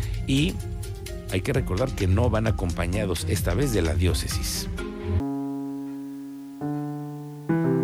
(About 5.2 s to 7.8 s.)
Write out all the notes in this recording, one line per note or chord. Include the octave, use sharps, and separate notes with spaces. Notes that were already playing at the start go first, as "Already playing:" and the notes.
Already playing: C#3
D3
E3
C3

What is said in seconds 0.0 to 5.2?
y hay que recordar que no van acompañados esta vez de la diócesis.